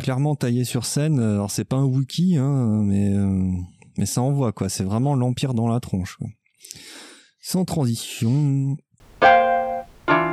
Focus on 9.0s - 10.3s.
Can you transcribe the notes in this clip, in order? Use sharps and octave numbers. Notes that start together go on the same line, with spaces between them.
A#3 C5 F5 G5
E3 D4 F4